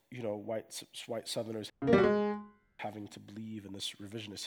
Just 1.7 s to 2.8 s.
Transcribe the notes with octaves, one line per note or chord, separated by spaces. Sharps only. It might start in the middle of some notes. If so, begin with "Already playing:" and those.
C#3
A#3
G3
F#4
G#3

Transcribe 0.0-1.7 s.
you know, white, white Southerners